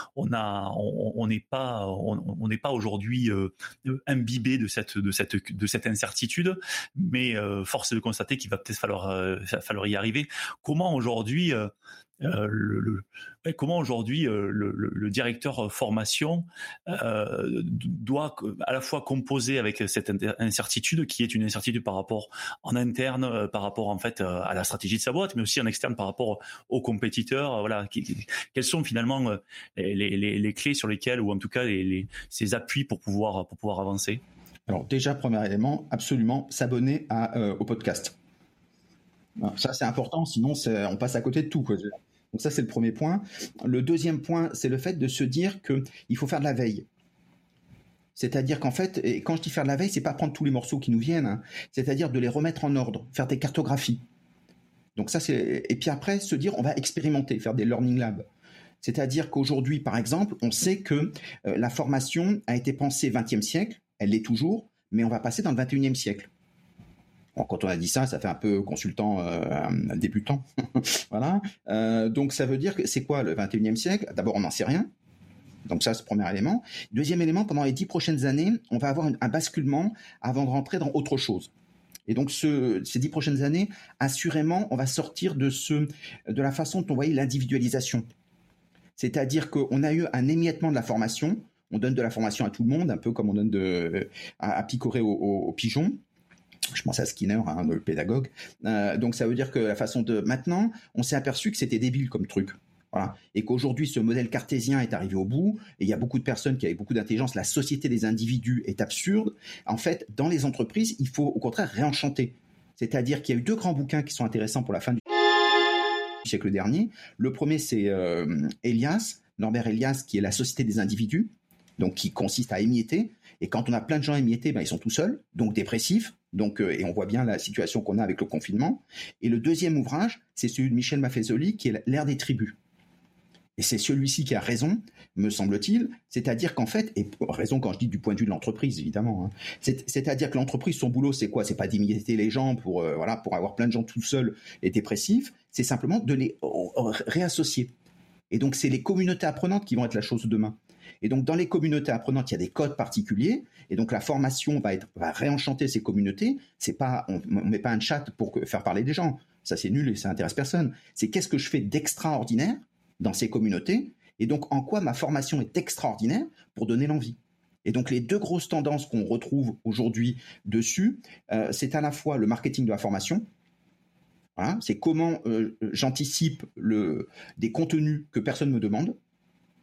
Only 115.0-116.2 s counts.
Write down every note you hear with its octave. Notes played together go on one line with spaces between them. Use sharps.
F4 G#4 A6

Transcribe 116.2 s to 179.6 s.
siècle dernier. Le premier, c'est euh, Elias, Norbert Elias, qui est la société des individus, donc qui consiste à émietter. Et quand on a plein de gens émiettés, ben, ils sont tout seuls, donc dépressifs. Donc, euh, et on voit bien la situation qu'on a avec le confinement. Et le deuxième ouvrage, c'est celui de Michel Maffezoli, qui est l'ère des tribus. Et c'est celui-ci qui a raison, me semble-t-il. C'est-à-dire qu'en fait, et raison quand je dis du point de vue de l'entreprise, évidemment. Hein, c'est-à-dire que l'entreprise, son boulot, c'est quoi? C'est pas d'imiter les gens pour euh, voilà pour avoir plein de gens tout seuls et dépressifs. C'est simplement de les réassocier. Et donc, c'est les communautés apprenantes qui vont être la chose de demain. Et donc, dans les communautés apprenantes, il y a des codes particuliers. Et donc, la formation va être va réenchanter ces communautés. C'est pas on, on met pas un chat pour faire parler des gens. Ça, c'est nul et ça intéresse personne. C'est qu'est-ce que je fais d'extraordinaire dans ces communautés, et donc en quoi ma formation est extraordinaire pour donner l'envie? Et donc les deux grosses tendances qu'on retrouve aujourd'hui dessus, euh, c'est à la fois le marketing de la formation, voilà, c'est comment euh, j'anticipe le des contenus que personne me demande.